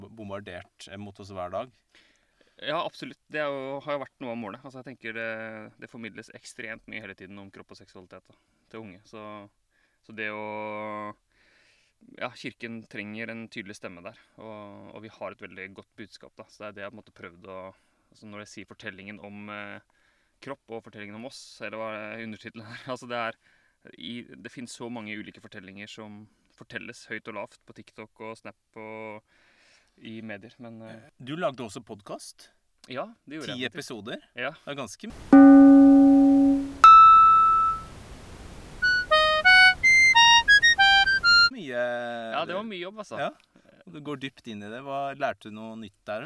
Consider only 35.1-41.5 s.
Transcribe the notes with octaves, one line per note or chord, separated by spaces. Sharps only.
C#4
E6
F#6
D#5
F#5
C7
A#5
G#6
A#6
G5
G6
F6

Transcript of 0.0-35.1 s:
bombardert mot oss hver dag. Ja, absolutt. Det jo, har jo vært noe av målet. Altså, jeg tenker det, det, formidles ekstremt mye hele tiden om kropp og seksualitet da, til unge. Så, så, det å Ja, Kirken trenger en tydelig stemme der. Og, og vi har et veldig godt budskap. da, Så det er det jeg på en måte prøvd å altså Når jeg sier fortellingen om eh, kropp og fortellingen om oss, eller hva er undertittelen her? Altså det er i, Det finnes så mange ulike fortellinger som fortelles høyt og lavt på TikTok og Snap og i medier, men uh, Du lagde også podkast? Ja, det gjorde Ti jeg. Ti episoder? Ja. Det er ganske